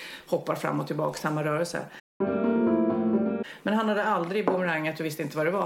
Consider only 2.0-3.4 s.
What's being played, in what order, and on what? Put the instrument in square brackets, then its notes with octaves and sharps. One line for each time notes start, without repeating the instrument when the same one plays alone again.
[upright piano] G3 [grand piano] A3
[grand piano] A#3
A3
[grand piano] A3 [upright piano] A#3
[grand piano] F3
[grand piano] A3 [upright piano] E4
[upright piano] A2 [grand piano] A3
[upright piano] G3
[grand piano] A#3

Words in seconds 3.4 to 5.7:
Men han hade aldrig bumerangat och visste inte vad det var.